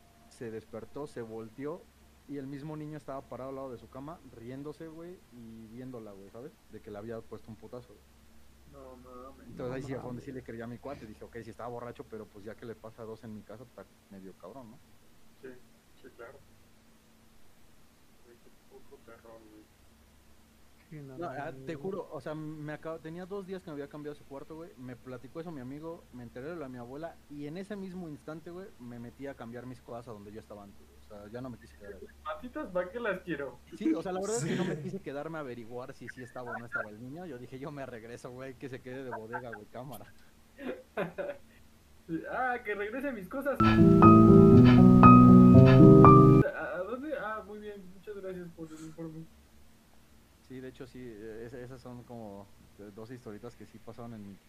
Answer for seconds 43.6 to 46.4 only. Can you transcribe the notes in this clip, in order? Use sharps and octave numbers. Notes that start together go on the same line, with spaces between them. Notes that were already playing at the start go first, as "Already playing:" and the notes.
Already playing: A2 E6
E3 G3
A2 D#6
E3 G3
B2
F#3
B2 D#6
F#3
C3
D#3 G3
C3 D6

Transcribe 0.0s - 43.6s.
se despertó, se volteó y el mismo niño estaba parado al lado de su cama, riéndose, güey, y viéndola, güey, ¿sabes? De que le había puesto un putazo. güey. No mames. Entonces ahí sí No fue donde mames. sí le creía a mi cuate. Dije, ok, si estaba borracho, pero pues ya que le pasa a dos en mi casa, está medio cabrón, ¿no? Sí, sí, claro. Terror. Sí, no, No, ah, no, te juro, o sea, me acabo, tenía dos días que me había cambiado su cuarto, güey. Me platicó eso mi amigo, me enteré de lo de mi abuela y en ese mismo instante, güey, me metí a cambiar mis cosas a donde yo estaba antes. güey. O sea, ya no me quise quedar ahí. Patitas, ¿para qué las quiero? Sí, o sea, la verdad es que no me quise quedarme a averiguar si sí estaba o no estaba el niño. Yo dije, yo me regreso, güey, que se quede de bodega, güey, cámara. Ah, que regrese mis cosas.